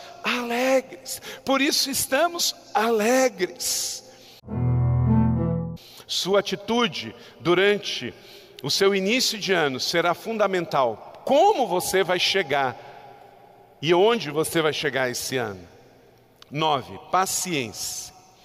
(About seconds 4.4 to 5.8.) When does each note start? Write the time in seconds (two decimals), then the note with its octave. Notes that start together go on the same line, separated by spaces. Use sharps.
4.48 E2 B2 A3
5.07 A3
5.36 E3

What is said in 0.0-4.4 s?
alegres. Por isso estamos alegres.